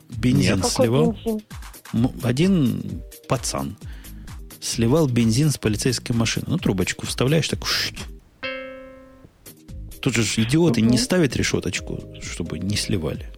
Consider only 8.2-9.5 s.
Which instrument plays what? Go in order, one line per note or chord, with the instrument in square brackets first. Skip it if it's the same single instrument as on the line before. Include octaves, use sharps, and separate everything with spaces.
[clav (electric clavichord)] C4 C5 C#5